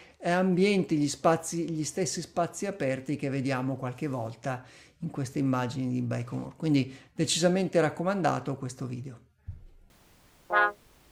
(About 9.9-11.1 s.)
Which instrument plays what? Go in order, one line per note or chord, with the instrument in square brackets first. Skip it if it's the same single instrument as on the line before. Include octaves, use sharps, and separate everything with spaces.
[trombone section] F3 G#3